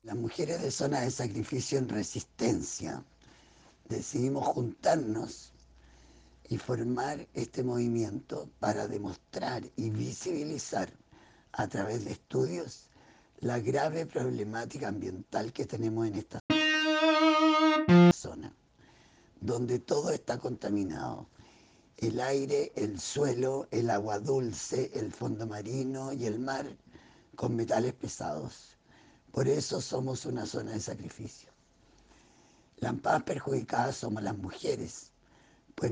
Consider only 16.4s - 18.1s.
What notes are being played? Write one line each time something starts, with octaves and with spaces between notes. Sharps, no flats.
D#4
F3